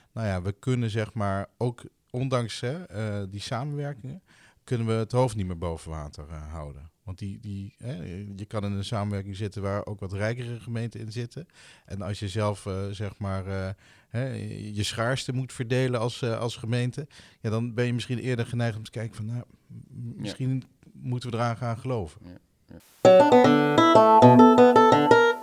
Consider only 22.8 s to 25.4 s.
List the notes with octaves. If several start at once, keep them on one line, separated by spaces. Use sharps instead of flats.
F#3
D4
B3
D3
E4
A3
B2
A4
B3
A4
D3
A#4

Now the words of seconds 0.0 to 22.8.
nou ja, we kunnen zeg maar ook ondanks hè, eh, die samenwerkingen... kunnen we het hoofd niet meer boven water eh, houden. Want die, die, hè, je kan in een samenwerking zitten waar ook wat rijkere gemeenten in zitten. En als je zelf eh, zeg maar eh, hè, je schaarste moet verdelen als, als gemeente, ja, dan ben je misschien eerder geneigd om te kijken van, nou, misschien moeten we eraan gaan geloven.